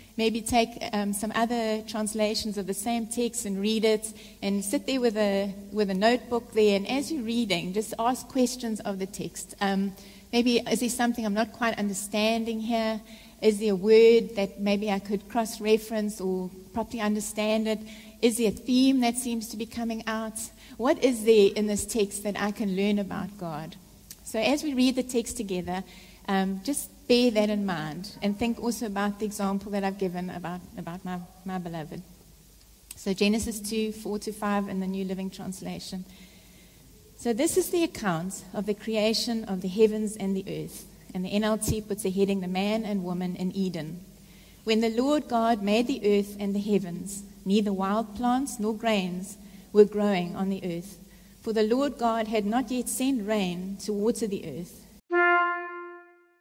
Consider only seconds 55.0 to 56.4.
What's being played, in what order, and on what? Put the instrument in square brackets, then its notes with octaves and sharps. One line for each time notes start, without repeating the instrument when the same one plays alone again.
[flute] F4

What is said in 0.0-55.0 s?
maybe take um, some other translations of the same text and read it and sit there with a, with a notebook there. And as you're reading, just ask questions of the text. Um, maybe, is there something I'm not quite understanding here? Is there a word that maybe I could cross reference or properly understand it? Is there a theme that seems to be coming out? What is there in this text that I can learn about God? So, as we read the text together, um, just bear that in mind and think also about the example that I've given about, about my, my beloved. So, Genesis 2 4 to 5 in the New Living Translation. So, this is the account of the creation of the heavens and the earth. And the NLT puts a heading The Man and Woman in Eden. When the Lord God made the earth and the heavens, neither wild plants nor grains were growing on the earth. For the Lord God had not yet sent rain to water the earth,